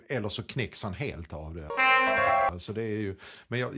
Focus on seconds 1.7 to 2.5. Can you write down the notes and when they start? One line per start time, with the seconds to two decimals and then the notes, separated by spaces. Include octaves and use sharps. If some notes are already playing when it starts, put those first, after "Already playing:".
Already playing: A#4 C#5
1.78 C4
2.07 C5 E5
2.17 C#5 F5
2.27 E5 G5